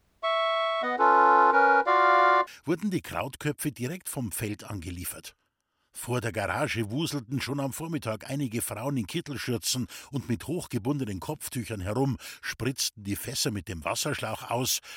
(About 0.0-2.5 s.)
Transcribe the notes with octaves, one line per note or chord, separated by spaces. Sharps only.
E5 C#6
B3 D#5 F#5
C#4 F4 A4 B4
C#4 A#4 B4
F4 F#4 D5 F5